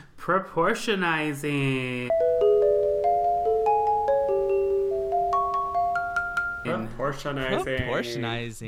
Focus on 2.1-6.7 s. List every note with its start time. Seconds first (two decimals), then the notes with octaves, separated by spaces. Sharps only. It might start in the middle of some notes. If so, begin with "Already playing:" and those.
Already playing: E5
2.20 B4
2.41 G#4
2.62 D5
2.83 D5
3.04 F5
3.24 F5
3.45 A4
3.66 G#5
3.87 G#5
4.08 C#5
4.29 G4
4.49 G4
4.70 G4
4.91 E5
5.12 F5
5.33 C#6
5.54 C#6
5.75 F5
5.96 F6
6.16 F6
6.37 F6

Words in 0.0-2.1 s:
proportionizing.